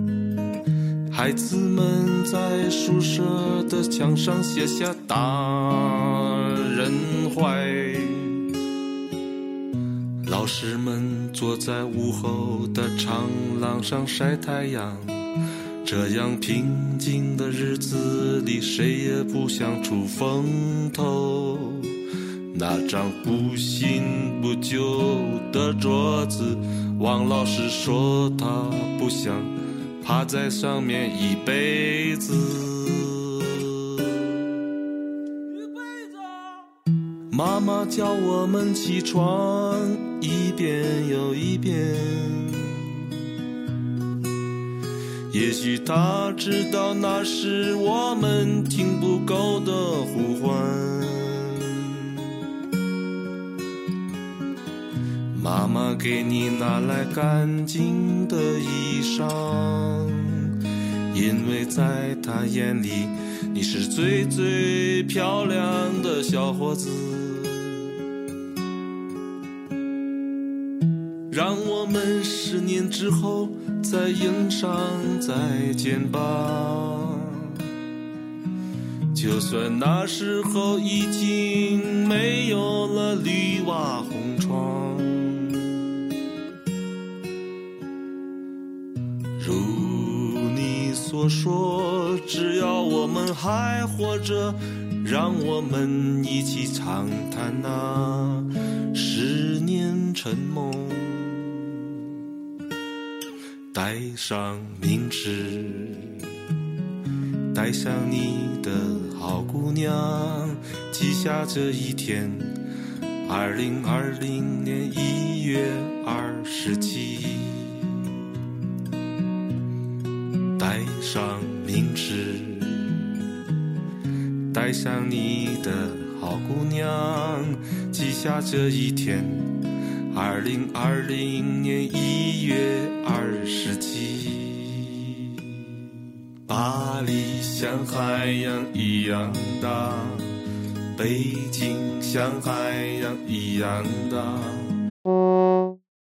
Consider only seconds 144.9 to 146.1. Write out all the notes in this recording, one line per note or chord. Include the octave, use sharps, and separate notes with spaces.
F#3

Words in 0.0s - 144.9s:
孩子们在宿舍的墙上写下大人坏。老师们坐在午后的长廊上晒太阳，这样平静的日子里，谁也不想出风头。那张不新不旧的桌子，王老师说他不想趴在上面一辈子。妈妈叫我们起床，一遍又一遍。也许她知道那是我们听不够的呼唤。妈妈给你拿来干净的衣裳，因为在她眼里你是最最漂亮的小伙子。让我们十年之后再迎上再见吧，就算那时候已经没有了绿瓦红窗。我说，只要我们还活着，让我们一起长谈那十年沉梦。带上名纸，带上你的好姑娘，记下这一天，二零二零年一月二十七。上名纸，带上你的好姑娘，记下这一天。二零二零年一月二十七，巴黎像海洋一样大，北京像海洋一样大，